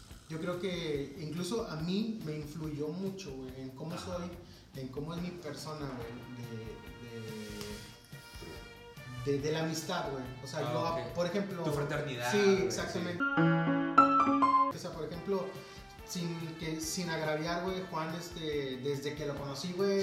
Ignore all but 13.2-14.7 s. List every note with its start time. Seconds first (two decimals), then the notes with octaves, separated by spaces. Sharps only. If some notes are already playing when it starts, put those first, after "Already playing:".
Already playing: C#4 F6
13.37 E3
13.67 C#4
13.98 C#4 E6
14.20 D6
14.26 C#4
14.42 C6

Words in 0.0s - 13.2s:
yo creo que incluso a mí me influyó mucho, güey, en cómo Ajá. soy, en cómo es mi persona, güey, de, de, de, de la amistad, güey. O sea, Ah, yo, por ejemplo... Tu fraternidad, Sí, exactamente.